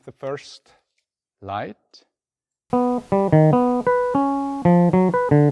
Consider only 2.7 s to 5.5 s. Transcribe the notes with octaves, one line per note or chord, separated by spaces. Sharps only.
B3
G3
D#3
B3
B4
C#4
F3
F#3
B4
D3